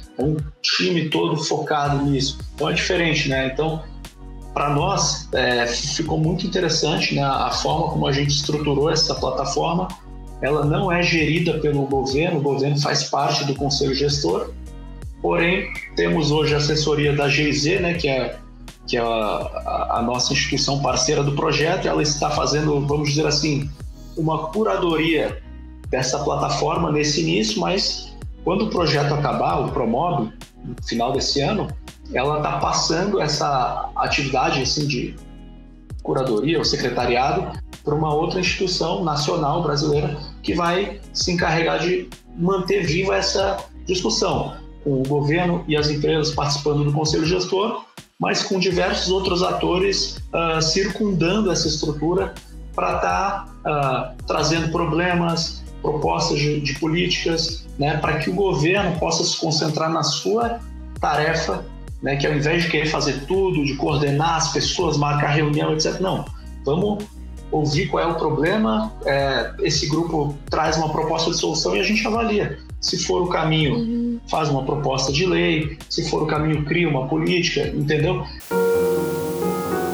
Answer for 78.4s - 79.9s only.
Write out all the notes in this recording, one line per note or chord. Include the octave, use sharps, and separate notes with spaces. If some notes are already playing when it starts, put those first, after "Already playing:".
F#3 A#4
F2
D#3
F2
F#3 G#4
F2
F#4